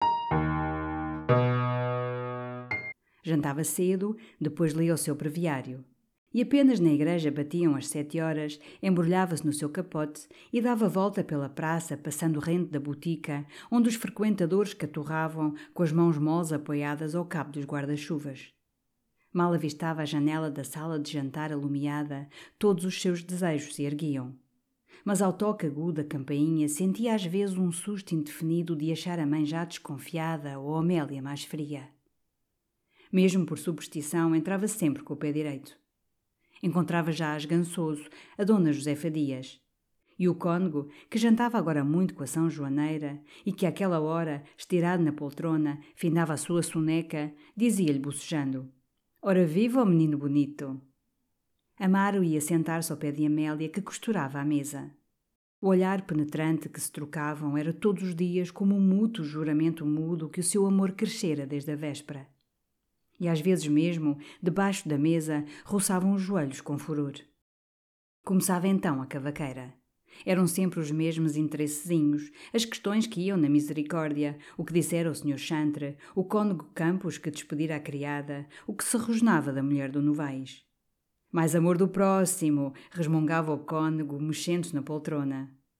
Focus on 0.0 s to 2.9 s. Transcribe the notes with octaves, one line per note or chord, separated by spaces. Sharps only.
A#5
D#2
B2
C7